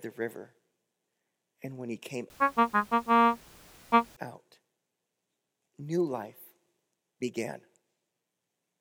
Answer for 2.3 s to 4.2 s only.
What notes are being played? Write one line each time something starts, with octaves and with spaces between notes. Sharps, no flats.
C#4
A#3
G#3
A#3
A#3
A#3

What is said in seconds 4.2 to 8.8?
out, new life began.